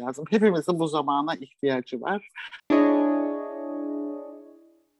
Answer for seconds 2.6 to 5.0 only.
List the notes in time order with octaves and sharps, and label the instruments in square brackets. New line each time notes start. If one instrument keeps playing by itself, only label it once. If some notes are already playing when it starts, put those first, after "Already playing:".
[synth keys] D4 E4 G#4 C#5 D#5